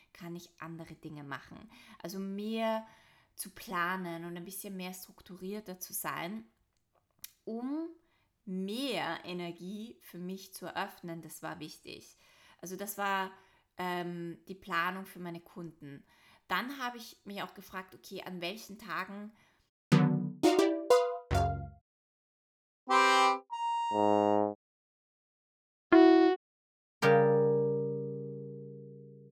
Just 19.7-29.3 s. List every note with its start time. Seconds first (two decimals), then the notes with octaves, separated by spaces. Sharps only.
19.92 D3 D#3 F#3 B3
20.43 D#4 F4 F#4 D5 F5
20.59 E4 G4 D5
20.90 B4 F5 C6 D#6
21.31 C#2 F#2 F5
22.90 C4 G4 B4
23.52 A#5
23.93 G#2
25.92 E4 F#4
27.02 C#3 G3 G4 A#4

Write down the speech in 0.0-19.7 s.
kann ich andere Dinge machen. Also mehr zu planen und ein bisschen mehr strukturierter zu sein, um mehr Energie für mich zu eröffnen, das war wichtig. Also das war ähm, die Planung für meine Kunden. Dann habe ich mich auch gefragt, okay, an welchen Tagen